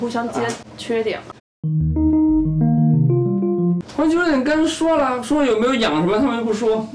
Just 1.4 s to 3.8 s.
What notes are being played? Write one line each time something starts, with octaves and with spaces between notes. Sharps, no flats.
D#3
D#2
D#4
D#4
G1
D#3
A#3
D#3
C3
F4
G3
F4
F3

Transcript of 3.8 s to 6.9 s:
黄秋点刚说了，说有没有养什么，他们又不说。